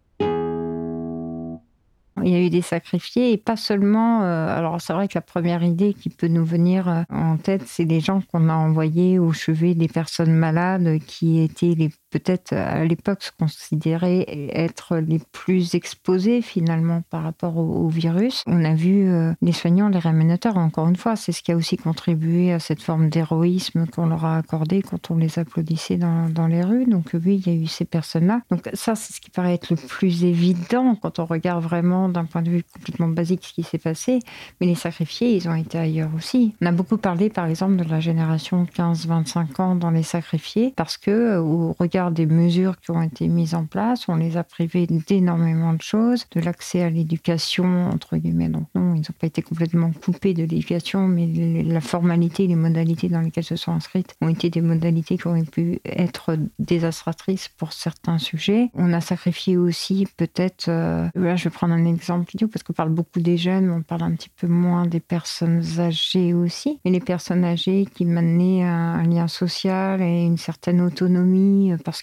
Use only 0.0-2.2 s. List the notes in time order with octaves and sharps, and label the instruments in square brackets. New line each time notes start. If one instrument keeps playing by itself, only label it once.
[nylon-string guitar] E2 G2 G#4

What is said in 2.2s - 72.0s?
Il y a eu des sacrifiés et pas seulement. Euh, alors c'est vrai que la première idée qui peut nous venir euh, en tête, c'est des gens qu'on a envoyés au chevet des personnes malades qui étaient les peut-être à l'époque se considéraient être les plus exposés finalement par rapport au, virus. On a vu euh, les soignants, les rémunérateurs, encore une fois, c'est ce qui a aussi contribué à cette forme d'héroïsme qu'on leur a accordé quand on les applaudissait dans, dans les rues. Donc oui, il y a eu ces personnes-là. Donc ça, c'est ce qui paraît être le plus évident quand on regarde vraiment d'un point de vue complètement basique ce qui s'est passé. Mais les sacrifiés, ils ont été ailleurs aussi. On a beaucoup parlé, par exemple, de la génération 15-25 ans dans les sacrifiés parce que au regard des mesures qui ont été mises en place, on les a privés d'énormément de choses, de l'accès à l'éducation, entre guillemets. Donc non, ils n'ont pas été complètement coupés de l'éducation, mais la formalité, les modalités dans lesquelles se sont inscrites ont été des modalités qui auraient pu être désastratrices pour certains sujets. On a sacrifié aussi peut-être, euh, là je vais prendre un exemple vidéo parce qu'on parle beaucoup des jeunes, mais on parle un petit peu moins des personnes âgées aussi. Mais les personnes âgées qui maintenaient un lien social et une certaine autonomie euh, parce